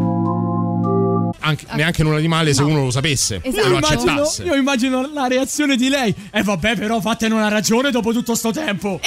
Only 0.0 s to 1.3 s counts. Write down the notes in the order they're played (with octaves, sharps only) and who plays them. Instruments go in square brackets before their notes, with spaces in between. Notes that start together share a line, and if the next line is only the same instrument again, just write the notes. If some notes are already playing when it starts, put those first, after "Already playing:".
Already playing: [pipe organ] A2 F3 A#3 C#4 E4
F4
G4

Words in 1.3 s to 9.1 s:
anche- neanche nulla di male se No. uno lo sapesse Esatto. e Io lo immagino, accettasse. io immagino la reazione di lei. E vabbè, però fatene una ragione dopo tutto sto tempo.